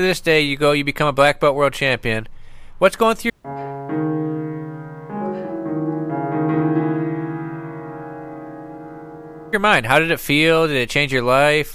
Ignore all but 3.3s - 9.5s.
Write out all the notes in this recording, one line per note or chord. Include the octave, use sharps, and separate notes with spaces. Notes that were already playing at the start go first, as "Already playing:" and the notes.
C#3
D#3
G#3
F#3
E3
D#3
E3
C#3
D#3
D#3
E3
E3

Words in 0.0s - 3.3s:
this day, you go, you become a black belt world champion. What's going through